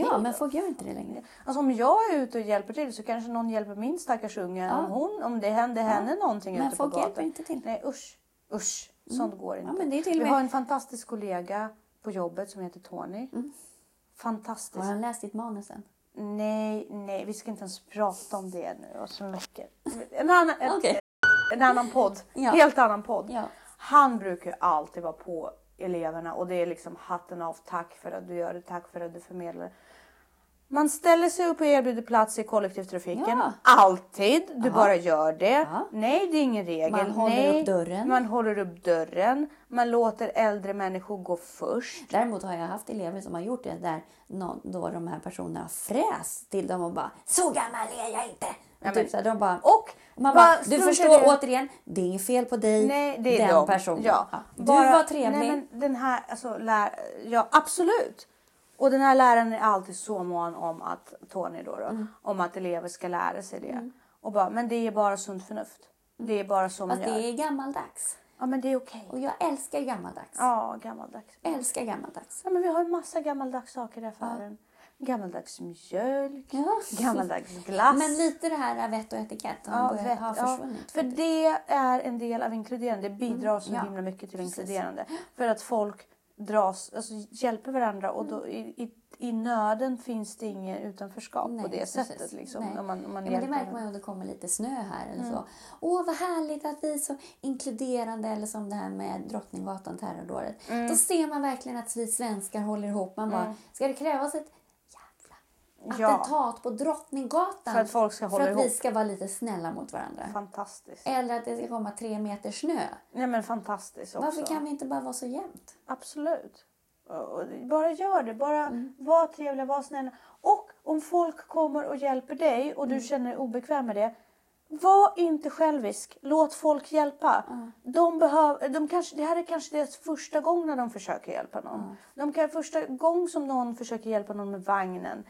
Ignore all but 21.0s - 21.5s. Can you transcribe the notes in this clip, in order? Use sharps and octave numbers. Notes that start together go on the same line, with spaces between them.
F#6